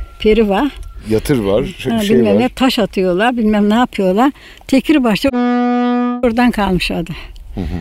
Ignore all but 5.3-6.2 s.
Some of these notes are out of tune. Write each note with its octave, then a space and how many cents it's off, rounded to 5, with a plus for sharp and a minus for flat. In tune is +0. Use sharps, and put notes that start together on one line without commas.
B3 -20